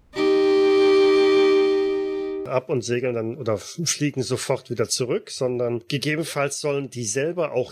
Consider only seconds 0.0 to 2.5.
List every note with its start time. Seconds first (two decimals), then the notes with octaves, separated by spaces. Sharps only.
0.15 D#4 G4